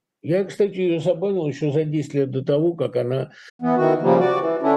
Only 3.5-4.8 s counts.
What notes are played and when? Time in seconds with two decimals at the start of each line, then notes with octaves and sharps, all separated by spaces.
3.62 E3 B3
3.77 D#3 E3 F#4
4.02 C#3 F3 G3 A#3
4.19 F#4 D5
4.40 E3
4.62 D3 C#4 D4 E4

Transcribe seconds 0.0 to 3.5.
Я, кстати, ее забанил еще за 10 лет до того, как она